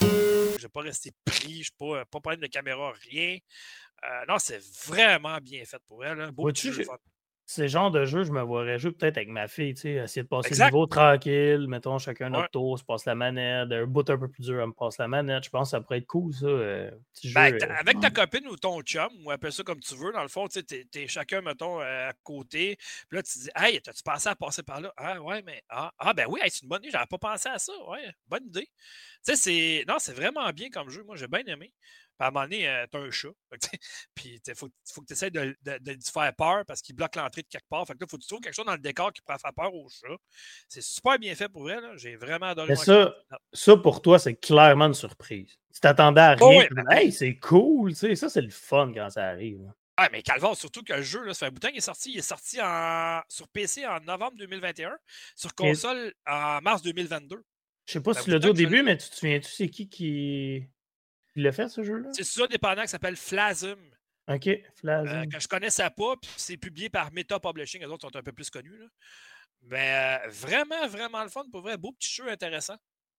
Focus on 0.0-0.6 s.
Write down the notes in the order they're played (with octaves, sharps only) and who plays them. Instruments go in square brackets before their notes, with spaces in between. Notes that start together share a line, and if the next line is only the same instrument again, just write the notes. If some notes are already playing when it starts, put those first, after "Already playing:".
[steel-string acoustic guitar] G#3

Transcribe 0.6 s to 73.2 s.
Je n'ai pas resté pris. Je n'ai pas, pas problème de caméra, rien. Euh, non, c'est vraiment bien fait pour elle. Beau jeu, fun c'est le genre de jeu, je me vois jouer peut-être avec ma fille, tu sais, essayer de passer le niveau tranquille, mettons chacun notre tour, se passe la manette, un bout un peu plus dur, elle me passe la manette. Je pense que ça pourrait être cool, ça. Euh, ben, euh, avec ta copine ou ton chum, ou appelle ça comme tu veux, dans le fond, tu sais, t'es chacun, mettons, à côté. Puis là, tu dis, hey, t'as-tu pensé à passer par là? Ah, ouais, mais, ah, ah ben oui, c'est une bonne idée, j'avais pas pensé à ça. Ouais, bonne idée. Tu sais, c'est, non, c'est vraiment bien comme jeu. Moi, j'ai bien aimé à un moment donné, euh, tu as un chat. puis il faut, que tu essaies de, de, faire peur parce qu'il bloque l'entrée de quelque part. Fait que là, faut que tu trouves quelque chose dans le décor qui pourrait faire peur au chat. C'est super bien fait pour vrai. J'ai vraiment adoré. ça, ça, pour toi, c'est clairement une surprise. Tu t'attendais à rien. hey, c'est cool. Ça, c'est le fun quand ça arrive. Ah, mais Calvin, surtout que le jeu, là, ça fait un bout qu'il est sorti. Il est sorti en, sur PC en novembre 2021, sur console en mars 2022. Je sais pas si tu l'as dit au début, mais tu te souviens-tu, c'est qui qui. Il l'a fait, ce jeu-là? C'est ça, dépendant, qui s'appelle Flasm. OK, Flasm. Euh, que je connaissais pas, puis c'est publié par Meta Publishing. Les autres sont un peu plus connus. Là. Mais euh, vraiment, vraiment le fun. Pour vrai, beau petit jeu intéressant.